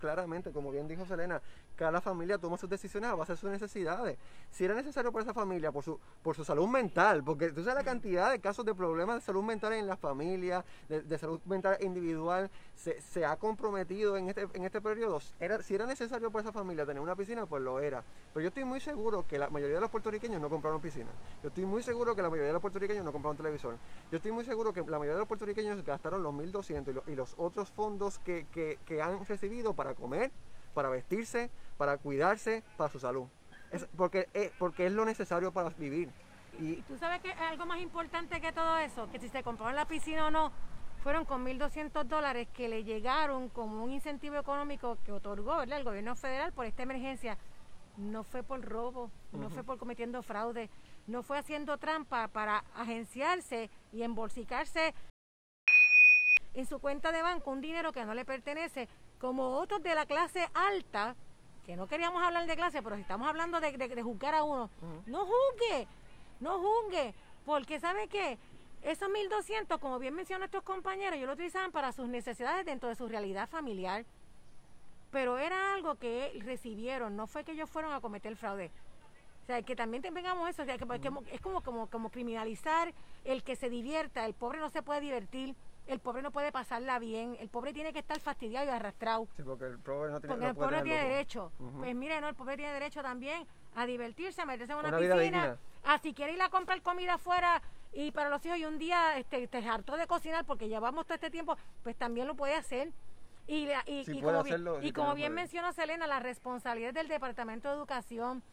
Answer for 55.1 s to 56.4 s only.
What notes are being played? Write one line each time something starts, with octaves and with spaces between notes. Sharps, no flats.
D#7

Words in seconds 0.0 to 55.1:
claramente, como bien dijo Selena, cada familia toma sus decisiones a base de sus necesidades. Si era necesario para esa familia, por su, por su salud mental, porque tú sabes la cantidad de casos de problemas de salud mental en las familias, de, salud mental individual, se, se ha comprometido en este, en este periodo, era, si era necesario para esa familia tener una piscina, pues lo era. Pero yo estoy muy seguro que la mayoría de los puertorriqueños no compraron piscina. Yo estoy muy seguro que la mayoría de los puertorriqueños no compraron televisor. Yo estoy muy seguro que la mayoría de los puertorriqueños gastaron los 1.200 y, y los otros fondos que, que, han recibido para comer, para vestirse, para cuidarse, para su salud. Es porque, es, porque es lo necesario para vivir. Y, tú sabes que algo más importante que todo eso, que si se compraron la piscina o no, fueron con 1.200 dólares que le llegaron como un incentivo económico que otorgó el gobierno federal por esta emergencia. No fue por robo, no fue por cometiendo fraude, no fue haciendo trampa para agenciarse y embolsicarse